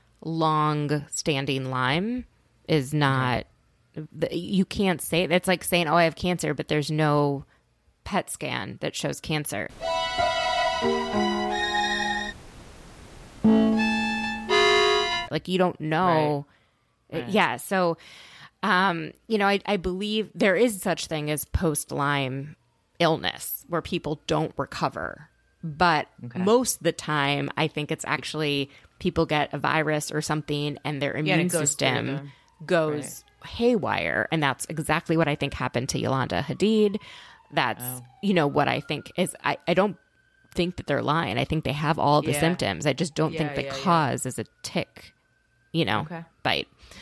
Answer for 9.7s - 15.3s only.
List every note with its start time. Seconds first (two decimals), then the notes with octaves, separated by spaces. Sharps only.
9.82 E5 F#5 B5
10.18 D#5 F5
10.82 A#3 G4
11.13 G#3 F4 F#5 B5
11.49 G#5 A#6
13.44 A3 C#4
13.74 G#5 A5
14.49 F4 F#4 G#4 B5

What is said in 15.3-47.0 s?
Like you don't know. Uh, Yeah. So, um, you know, I, I believe there is such thing as post Lyme illness where people don't recover. But most of the time, I think it's actually people get a virus or something and their immune system goes haywire. And that's exactly what I think happened to Yolanda Hadid. That's, Oh. you know, what I think is, I, I don't think that they're lying. I think they have all the Yeah. symptoms. I just don't Yeah, think the yeah, cause is a tick, you know, Okay. bite.